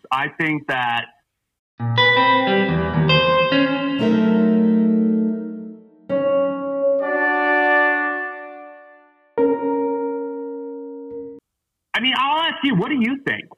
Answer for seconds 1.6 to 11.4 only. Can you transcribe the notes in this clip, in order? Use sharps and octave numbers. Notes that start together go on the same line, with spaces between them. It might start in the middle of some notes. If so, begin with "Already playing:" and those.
A#2
B4
C4
G3
E2
D#2
C5
C#4
F#3 A3 D#4 A4 A#4 E5
C#4
D4 F#4 D5
C#4 A#4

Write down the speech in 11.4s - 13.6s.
I mean, I'll ask you, what do you think?